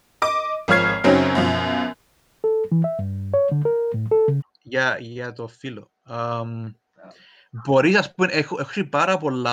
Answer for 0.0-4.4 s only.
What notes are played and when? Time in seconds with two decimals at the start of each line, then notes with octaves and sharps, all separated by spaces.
0.22 D#5 D6
0.68 G#1 F3 C#5 F6 G#6 C7
1.04 F#2 C#3 F#3 C4 C#4 D#4
1.35 F#2 B2 F3
2.44 A4
2.72 E3
2.84 E5
2.99 G2
3.34 C#5
3.52 D3
3.65 A#4
3.94 A2
4.11 A4
4.28 C#3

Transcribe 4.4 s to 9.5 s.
για, για το φίλο. Αμ, μπορείς, ας πούμε, έχω, έχω πάρα πολλά